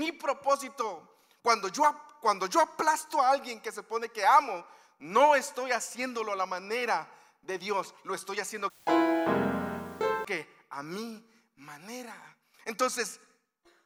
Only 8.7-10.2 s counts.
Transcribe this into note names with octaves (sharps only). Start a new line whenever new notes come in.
E4 F4 B4 F5 G#5
F2 C3 G3 G#3 A#3
A4 C5